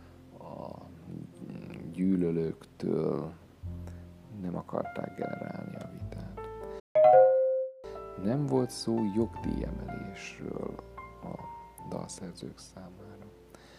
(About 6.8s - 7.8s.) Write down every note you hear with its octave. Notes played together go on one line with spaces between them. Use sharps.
D#5
F#5
C5